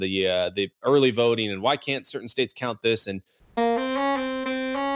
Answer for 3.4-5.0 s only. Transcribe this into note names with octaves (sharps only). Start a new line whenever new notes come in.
A#3
C4
C#4
C4
C4
C#4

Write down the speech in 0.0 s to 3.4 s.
the uh, the early voting and why can't certain states count this and